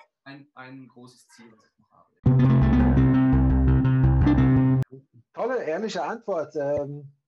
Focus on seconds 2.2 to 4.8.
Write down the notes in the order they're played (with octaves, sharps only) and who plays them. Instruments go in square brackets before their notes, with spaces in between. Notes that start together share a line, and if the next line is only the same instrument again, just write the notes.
[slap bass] C3 B3
B3
C3
A3
C2 A3
B3
C2
C3 C4
C3
C2
C2
C3
C3
C2
C2
D4
C3 C4
C3